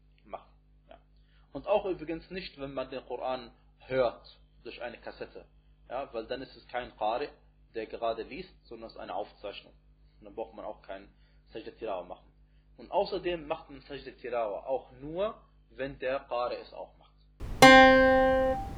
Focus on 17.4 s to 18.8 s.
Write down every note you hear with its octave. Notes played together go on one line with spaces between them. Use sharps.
C4